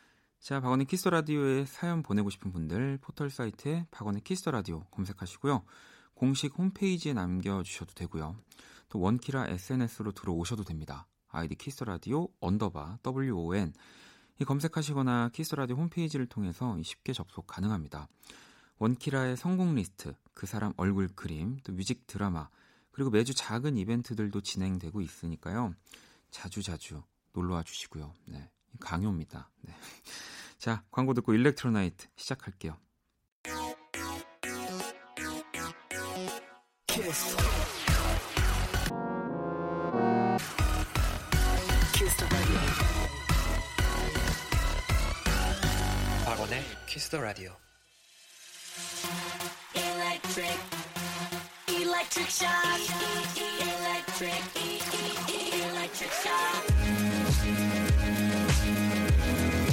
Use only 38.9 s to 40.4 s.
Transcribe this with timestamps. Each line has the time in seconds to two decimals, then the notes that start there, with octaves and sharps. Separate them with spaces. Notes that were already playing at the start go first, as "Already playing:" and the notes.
Already playing: E2 C#3 F#3 A#3
39.25 E2 C#3 F3
39.91 A#2 G3 A#3 D#4 F#4